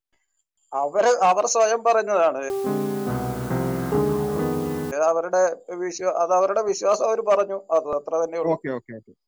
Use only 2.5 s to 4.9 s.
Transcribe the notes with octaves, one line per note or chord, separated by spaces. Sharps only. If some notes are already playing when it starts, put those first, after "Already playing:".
Already playing: G4
D3 G#3 C4
C2 B2 B3
C2 C3 F3 C4
D#2 D3 G#3 G#4
F2 D#3 B3